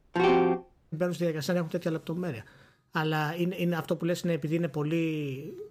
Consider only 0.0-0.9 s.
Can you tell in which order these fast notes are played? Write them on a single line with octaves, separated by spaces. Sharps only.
F3 F#4 G4 C4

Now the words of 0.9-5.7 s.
μπαίνουν στη διαδικασία να έχουν τέτοια λεπτομέρεια. Αλλά είναι, είναι αυτό που λες είναι επειδή είναι πολύ